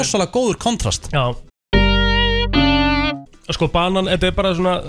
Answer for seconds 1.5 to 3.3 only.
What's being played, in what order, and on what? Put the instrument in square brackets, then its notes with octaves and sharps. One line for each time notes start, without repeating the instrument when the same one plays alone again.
[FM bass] F#1 [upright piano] G3 [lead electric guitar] A#4
[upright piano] C#3 D#6 [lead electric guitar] D4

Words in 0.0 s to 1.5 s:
rosalega góður kontrast. Já,